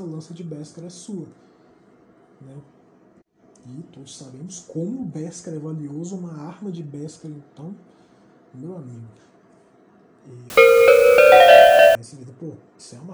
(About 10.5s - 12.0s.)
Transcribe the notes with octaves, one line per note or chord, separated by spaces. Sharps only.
A#4 C5
B4 C#5
C5 D5
F#5
F5
D5 E5
D5 E5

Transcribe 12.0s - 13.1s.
aí você vê, pô, isso é uma